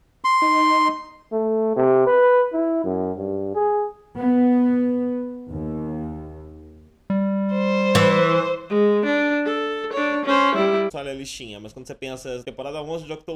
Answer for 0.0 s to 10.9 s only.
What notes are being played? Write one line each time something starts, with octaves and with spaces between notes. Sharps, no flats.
C6
D#4
A3
C3
B4
E4
F#2
G2
G#4
B3
D#2
G3
C5
E3
G#3
D4
A4
D4 C#5
C#4 C5
G3 E4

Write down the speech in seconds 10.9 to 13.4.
você olha a listinha, mas quando você pensa temporada 11 de Doctor